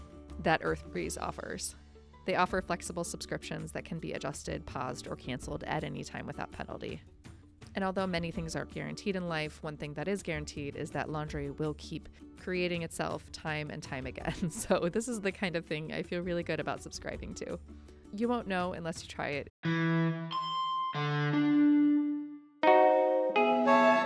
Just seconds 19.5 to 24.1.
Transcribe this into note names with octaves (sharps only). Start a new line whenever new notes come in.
E3
C6
D3
D4
D#4 F#4 C5
B3 G#4 E5
C#5 E5 A5